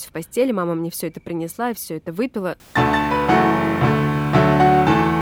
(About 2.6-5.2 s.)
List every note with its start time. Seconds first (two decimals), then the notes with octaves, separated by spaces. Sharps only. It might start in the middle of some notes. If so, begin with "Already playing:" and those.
2.75 D2 D3 A3 A5 A6
2.93 A5 A6
3.11 B4 B5
3.29 F#1 F#2 E3 A3 F#4 F#5
3.81 D2 D3 A3
4.33 D2 D3 F#3 A3 E5
4.60 F#4 F#5
4.87 E2 E3 A3 A4 A5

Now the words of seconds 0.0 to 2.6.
в постели, мама мне все это принесла, все это выпила,